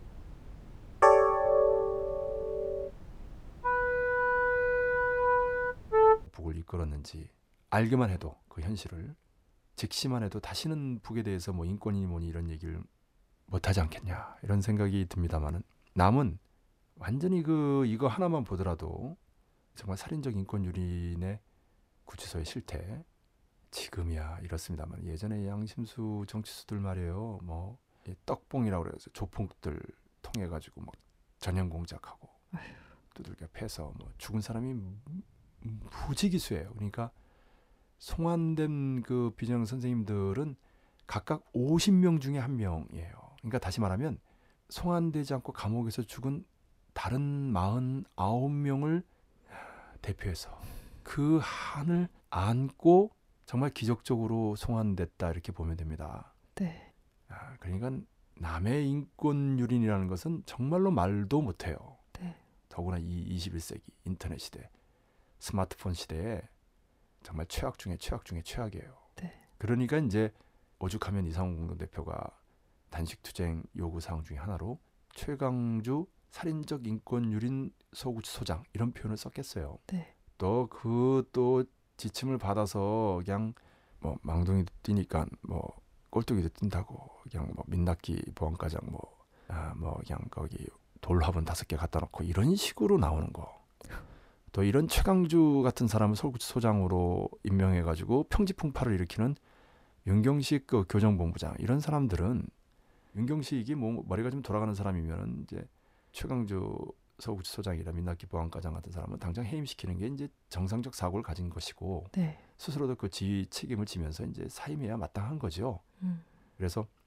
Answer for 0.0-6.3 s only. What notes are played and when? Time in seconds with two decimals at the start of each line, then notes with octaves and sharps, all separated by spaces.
1.02 G4 A4 C#5 D5
3.65 B4
5.93 A4